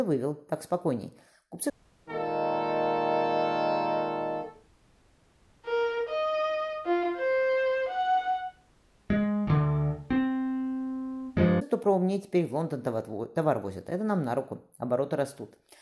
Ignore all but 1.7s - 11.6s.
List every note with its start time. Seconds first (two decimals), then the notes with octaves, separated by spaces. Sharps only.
2.08 A#2 D#3 G#3 A#3 A4
5.65 A#4
6.09 D#5
6.85 F4
7.16 C5
7.88 F#5
9.10 G#3
9.47 D2 D3
10.10 C4
11.37 G2 F3 G#3